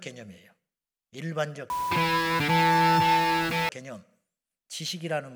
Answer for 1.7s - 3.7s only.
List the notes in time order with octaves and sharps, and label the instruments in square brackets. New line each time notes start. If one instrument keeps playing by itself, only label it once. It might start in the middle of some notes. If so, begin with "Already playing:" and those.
Already playing: [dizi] B5
[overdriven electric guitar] F3
E3
D3
[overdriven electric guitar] E3 [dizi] A5
[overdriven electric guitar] E3
[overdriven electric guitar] E3 [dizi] A5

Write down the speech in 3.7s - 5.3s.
개념. 지식이라는